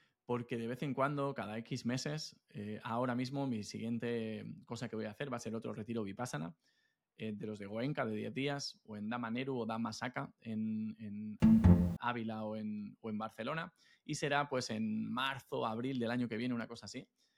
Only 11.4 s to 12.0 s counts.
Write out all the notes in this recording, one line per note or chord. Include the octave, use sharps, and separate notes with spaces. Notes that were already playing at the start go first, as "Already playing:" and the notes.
A2
F2